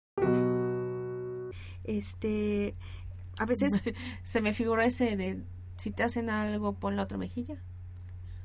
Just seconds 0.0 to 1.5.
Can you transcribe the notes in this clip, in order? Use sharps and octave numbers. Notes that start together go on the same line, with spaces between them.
G4
B2 F#3 B3 F#4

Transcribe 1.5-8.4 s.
Este, a veces Se me figuró ese de si te hacen algo, pon la otra mejilla.